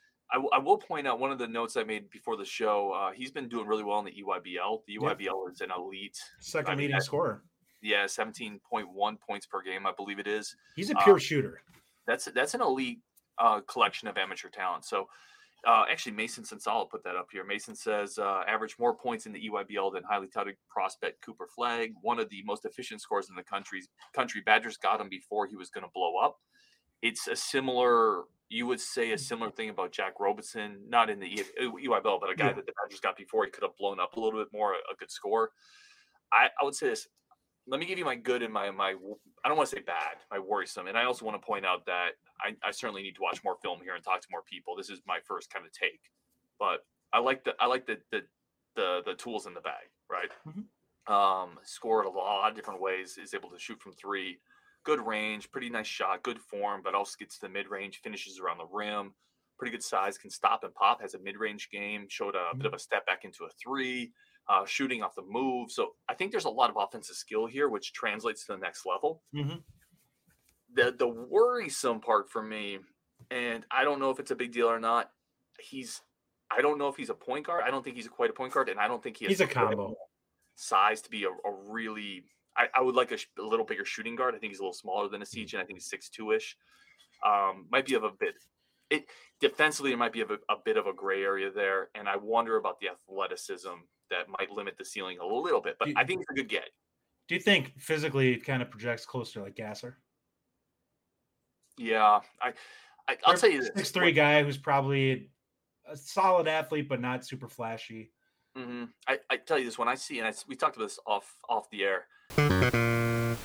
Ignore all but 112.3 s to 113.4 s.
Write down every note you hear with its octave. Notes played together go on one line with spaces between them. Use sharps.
D3
F#2
B2
A#2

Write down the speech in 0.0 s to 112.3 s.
I, w- I will point out one of the notes I made before the show. Uh, he's been doing really well in the EYBL. The Yeah. EYBL is an elite. Second I mean, leading I- scorer. Yeah, seventeen point one points per game, I believe it is. He's a uh, pure shooter. That's that's an elite uh, collection of amateur talent. So, uh, actually, Mason Sensala put that up here. Mason says uh, averaged more points in the EYBL than highly touted prospect Cooper Flagg, one of the most efficient scores in the country. country. Badgers got him before he was going to blow up. It's a similar, you would say, a similar thing about Jack Robinson, not in the EYBL, but a guy Yeah. that the Badgers got before he could have blown up a little bit more, a good score. I, I would say this. Let me give you my good and my my. I don't want to say bad, my worrisome, and I also want to point out that I, I certainly need to watch more film here and talk to more people. This is my first kind of take, but I like the I like the the the, the tools in the bag, right? Um, scored a lot of different ways. Is able to shoot from three, good range, pretty nice shot, good form, but also gets to the mid range, finishes around the rim, pretty good size, can stop and pop. Has a mid range game. Showed a bit of a step back into a three uh, shooting off the move. So I think there's a lot of offensive skill here, which translates to the next level. Mhm. The the worrisome part for me, and I don't know if it's a big deal or not. He's I don't know if he's a point guard. I don't think he's quite a point guard, and I don't think he has He's a combo. size to be a, a really. I, I would like a, sh- a little bigger shooting guard. I think he's a little smaller than a siege, and I think he's six two ish. Um, might be of a bit. It defensively, it might be of a, a bit of a gray area there, and I wonder about the athleticism that might limit the ceiling a little bit. But Do- I think it's a good get. Do you think physically it kind of projects closer like Gasser? Yeah, I, I I'll tell you this: Six three guy who's probably a solid athlete, but not super flashy. hmm I, I tell you this when I see, and I, we talked about this off off the air.